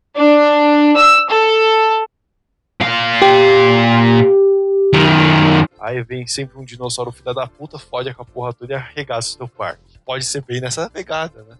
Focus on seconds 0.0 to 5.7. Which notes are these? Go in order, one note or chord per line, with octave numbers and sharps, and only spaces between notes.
D4
E6
A4
A#2 F5
G4
F#2 D#3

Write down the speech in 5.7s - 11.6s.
Aí vem sempre um dinossauro filha da puta, fode com a porra toda e arregaça o seu parque. Pode ser bem nessa pegada, né?